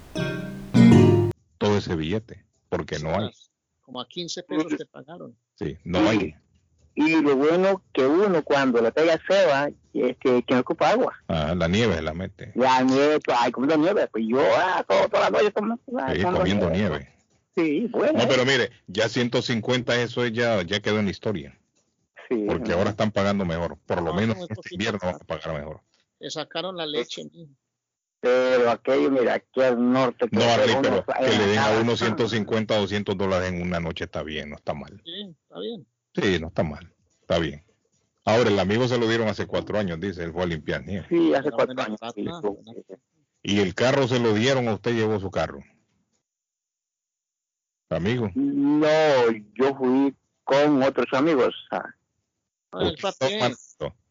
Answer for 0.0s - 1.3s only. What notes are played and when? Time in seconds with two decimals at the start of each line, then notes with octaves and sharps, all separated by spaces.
0.15 C#3 F3 G3 D#4
0.74 B2 F#3 A#3 D4 G#4 C7
0.91 G#2 D3 D#4 F4 F#4 A#5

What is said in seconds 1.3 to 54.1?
todo ese billete, porque no hay, Como a 15 pesos te pagaron. sí, no hay. Y lo bueno que uno cuando le pega ceba es que, que no ocupa agua. Ah, la nieve se la mete, La nieve, pues, ay, comiendo nieve, pues yo ah, todo, toda la noche como, ah, sí, comiendo nieve. Sí, bueno. No, pero mire, ya 150 eso ya, ya quedó en la historia, sí, porque ahora están pagando mejor, por lo No, menos no, este invierno van a pagar mejor. Te sacaron la leche. mijo. Pero aquello, mira, aquí al norte. No, que Arley, uno pero que le den a uno 150 o 200 dólares en una noche está bien, no está mal. Sí, está bien. Sí, no está mal, está bien. Ahora, el amigo se lo dieron hace cuatro años, dice, él fue a limpiar nieve. Sí, hace cuatro años. Y el carro se lo dieron, o usted llevó su carro. Amigo. No, yo fui con otros amigos. ah, No, el usted papel.